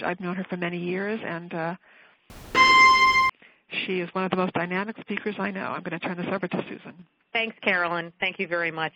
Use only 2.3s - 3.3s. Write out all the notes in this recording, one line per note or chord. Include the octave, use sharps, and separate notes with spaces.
C6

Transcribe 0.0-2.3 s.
I've known her for many years, and uh,